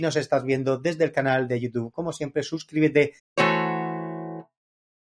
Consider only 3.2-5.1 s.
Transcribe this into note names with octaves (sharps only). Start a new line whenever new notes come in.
E3 A3 F#4 C5 C#5